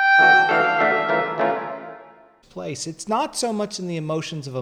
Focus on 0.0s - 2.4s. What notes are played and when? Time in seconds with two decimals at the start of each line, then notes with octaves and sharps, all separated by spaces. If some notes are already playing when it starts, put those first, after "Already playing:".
Already playing: G5
0.19 E3 A3 D4 F#4 A4
0.49 E3 A3 D4 F#4 A4 F5
0.79 E3 A3 D4 F#4 A4 E5
1.09 E3 A3 C#4 F4 A#4
1.38 E3 A3 C#4 F4 A#4